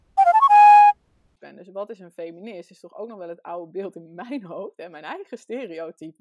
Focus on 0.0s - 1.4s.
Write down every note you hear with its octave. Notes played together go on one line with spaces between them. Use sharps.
G5
F5
A5
C#6
G#5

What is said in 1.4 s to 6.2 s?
ben. Dus wat is een feminist? Is toch ook nog wel het oude beeld in mijn hoofd, en mijn eigen stereotype